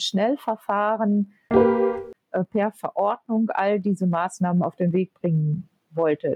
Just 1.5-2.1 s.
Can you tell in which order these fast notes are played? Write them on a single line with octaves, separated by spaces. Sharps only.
A#3 G4 B4 A#4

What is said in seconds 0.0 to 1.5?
Schnellverfahren